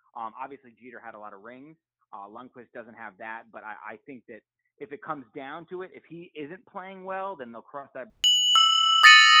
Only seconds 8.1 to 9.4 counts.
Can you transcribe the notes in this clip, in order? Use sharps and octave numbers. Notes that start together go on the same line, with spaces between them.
F#7
E6
D#6 A6 A#6 C#7 D#7 F#7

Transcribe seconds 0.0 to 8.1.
Um, obviously, Jeter had a lot of rings. Uh, Lundqvist doesn't have that, but I, I think that if it comes down to it, if he isn't playing well, then they'll cross that